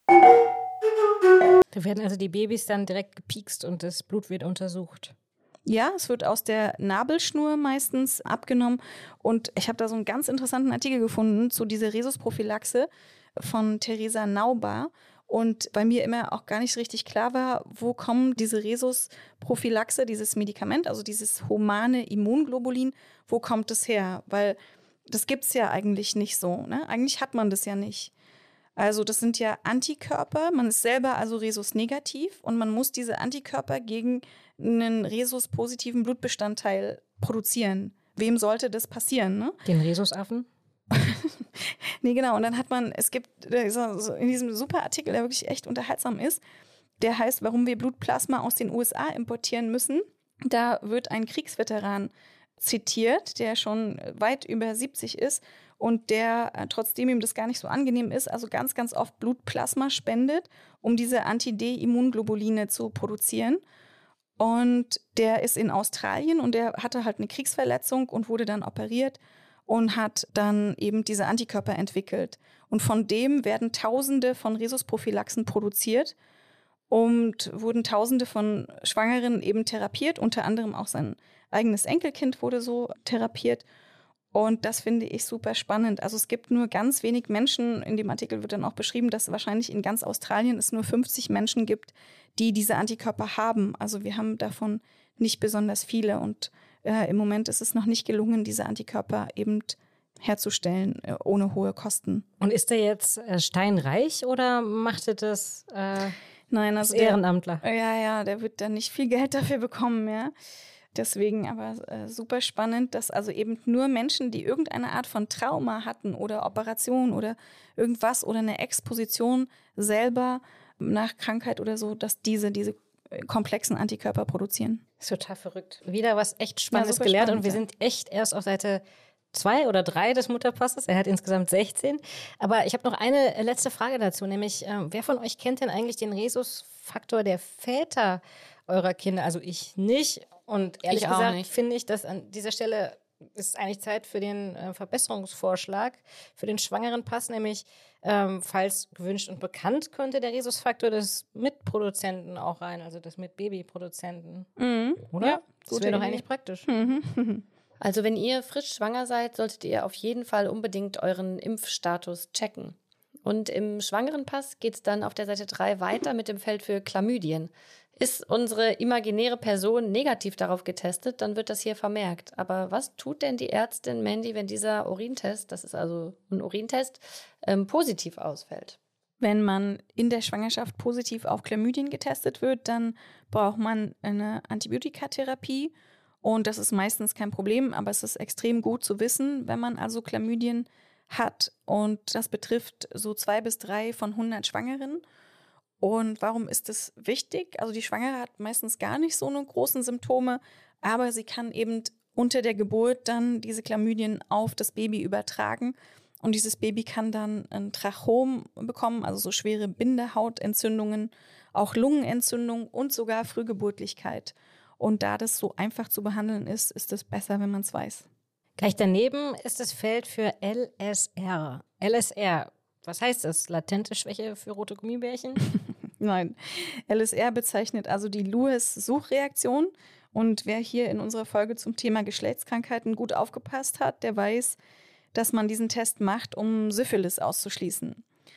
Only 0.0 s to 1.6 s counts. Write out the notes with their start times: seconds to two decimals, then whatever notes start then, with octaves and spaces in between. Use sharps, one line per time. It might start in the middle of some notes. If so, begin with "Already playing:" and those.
0.09 F4 G5
0.23 A#4 F#5
0.82 A4
0.95 A4
1.01 G#4
1.22 F#4
1.41 F#4 F5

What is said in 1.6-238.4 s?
Da werden also die Babys dann direkt gepiekst und das Blut wird untersucht. Ja, es wird aus der Nabelschnur meistens abgenommen. Und ich habe da so einen ganz interessanten Artikel gefunden zu dieser Rhesusprophylaxe von Theresa Naubar. Und bei mir immer auch gar nicht richtig klar war, wo kommen diese Rhesusprophylaxe, dieses Medikament, also dieses humane Immunglobulin, wo kommt es her? Weil das gibt's ja eigentlich nicht so. Ne? Eigentlich hat man das ja nicht. Also das sind ja Antikörper, man ist selber also Rhesus-negativ und man muss diese Antikörper gegen einen Rhesus-positiven Blutbestandteil produzieren. Wem sollte das passieren? Ne? Den Rhesusaffen? nee, genau. Und dann hat man, es gibt in diesem super Artikel, der wirklich echt unterhaltsam ist, der heißt, warum wir Blutplasma aus den USA importieren müssen. Da wird ein Kriegsveteran zitiert, der schon weit über 70 ist und der, äh, trotzdem ihm das gar nicht so angenehm ist, also ganz, ganz oft Blutplasma spendet, um diese Anti-D-Immunglobuline zu produzieren. Und der ist in Australien und der hatte halt eine Kriegsverletzung und wurde dann operiert und hat dann eben diese Antikörper entwickelt. Und von dem werden Tausende von Rhesusprophylaxen produziert und wurden Tausende von Schwangeren eben therapiert, unter anderem auch sein eigenes Enkelkind wurde so therapiert. Und das finde ich super spannend. Also es gibt nur ganz wenig Menschen, in dem Artikel wird dann auch beschrieben, dass wahrscheinlich in ganz Australien es nur 50 Menschen gibt, die diese Antikörper haben. Also wir haben davon nicht besonders viele und äh, im Moment ist es noch nicht gelungen, diese Antikörper eben herzustellen äh, ohne hohe Kosten. Und ist der jetzt äh, steinreich oder machte das äh, Nein, also Ehrenamtler? Der, ja, ja, der wird dann nicht viel Geld dafür bekommen, ja. Deswegen aber äh, super spannend, dass also eben nur Menschen, die irgendeine Art von Trauma hatten oder Operation oder irgendwas oder eine Exposition selber nach Krankheit oder so, dass diese diese äh, komplexen Antikörper produzieren. ist total verrückt. Wieder was echt Spannendes ja, gelernt spannend, und wir ja. sind echt erst auf Seite zwei oder drei des Mutterpasses. Er hat insgesamt 16. Aber ich habe noch eine letzte Frage dazu, nämlich äh, wer von euch kennt denn eigentlich den Rhesusfaktor der Väter eurer Kinder? Also ich nicht. Und ehrlich ich gesagt finde ich, dass an dieser Stelle ist eigentlich Zeit für den äh, Verbesserungsvorschlag für den schwangeren Pass, nämlich ähm, falls gewünscht und bekannt könnte der Rhesusfaktor des Mitproduzenten auch rein, also des Mitbabyproduzenten. Mhm. Oder? Ja, das wäre doch eigentlich praktisch. Mhm. Also wenn ihr frisch schwanger seid, solltet ihr auf jeden Fall unbedingt euren Impfstatus checken. Und im Schwangerenpass geht's dann auf der Seite 3 weiter mit dem Feld für Chlamydien. Ist unsere imaginäre Person negativ darauf getestet, dann wird das hier vermerkt. Aber was tut denn die Ärztin Mandy, wenn dieser Urintest, das ist also ein Urintest, ähm, positiv ausfällt? Wenn man in der Schwangerschaft positiv auf Chlamydien getestet wird, dann braucht man eine Antibiotikatherapie. Und das ist meistens kein Problem, aber es ist extrem gut zu wissen, wenn man also Chlamydien hat. Und das betrifft so zwei bis drei von 100 Schwangeren. Und warum ist das wichtig? Also die Schwangere hat meistens gar nicht so eine großen Symptome, aber sie kann eben unter der Geburt dann diese Chlamydien auf das Baby übertragen. Und dieses Baby kann dann ein Trachom bekommen, also so schwere Bindehautentzündungen, auch Lungenentzündung und sogar Frühgeburtlichkeit. Und da das so einfach zu behandeln ist, ist es besser, wenn man es weiß. Gleich daneben ist das Feld für LSR. LSR, was heißt das? Latente Schwäche für rote Gummibärchen? Nein. LSR bezeichnet also die Lewis-Suchreaktion. Und wer hier in unserer Folge zum Thema Geschlechtskrankheiten gut aufgepasst hat, der weiß, dass man diesen Test macht, um Syphilis auszuschließen.